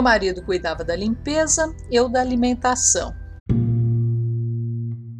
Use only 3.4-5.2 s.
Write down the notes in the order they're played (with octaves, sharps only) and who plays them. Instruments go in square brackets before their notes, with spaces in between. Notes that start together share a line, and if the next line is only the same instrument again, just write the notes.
[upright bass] A#2